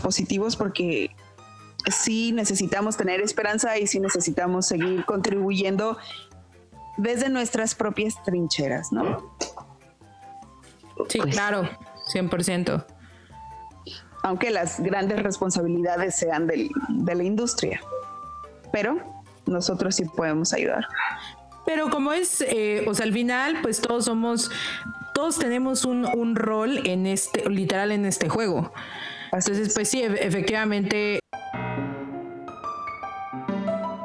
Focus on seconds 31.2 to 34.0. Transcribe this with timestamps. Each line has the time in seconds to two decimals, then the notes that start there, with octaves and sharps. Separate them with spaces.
31.33 G5
31.53 B1
31.77 C#3
32.13 F4
32.48 D#6
32.64 D6
32.87 C#7
33.03 G5
33.33 C3
33.48 G3
33.67 E5
33.84 B5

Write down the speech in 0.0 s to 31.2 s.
positivos porque sí necesitamos tener esperanza y sí necesitamos seguir contribuyendo desde nuestras propias trincheras, ¿no? Sí, pues, claro, 100%. Aunque las grandes responsabilidades sean de la industria, pero nosotros sí podemos ayudar. Pero como es, eh, o sea, al final, pues todos somos, todos tenemos un, un rol en este, literal en este juego. Entonces, pues sí, efectivamente,